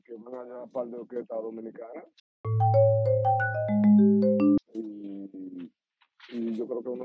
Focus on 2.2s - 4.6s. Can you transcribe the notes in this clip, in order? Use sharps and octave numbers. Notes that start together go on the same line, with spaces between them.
A2
G5
C#5
C5
G5
F#6
D#5
G#3
G#3
G4
C5
D4